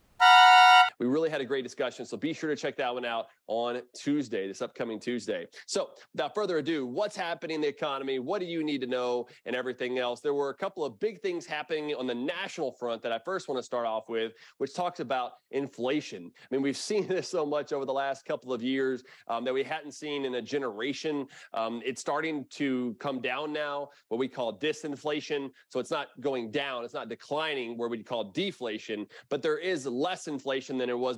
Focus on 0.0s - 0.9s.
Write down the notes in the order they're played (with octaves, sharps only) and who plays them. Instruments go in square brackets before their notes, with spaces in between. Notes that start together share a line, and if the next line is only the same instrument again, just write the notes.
[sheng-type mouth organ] F#5 A#5 B5 F6